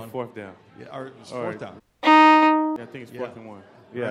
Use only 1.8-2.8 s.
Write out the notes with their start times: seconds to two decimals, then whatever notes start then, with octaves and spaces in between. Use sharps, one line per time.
2.04 D#4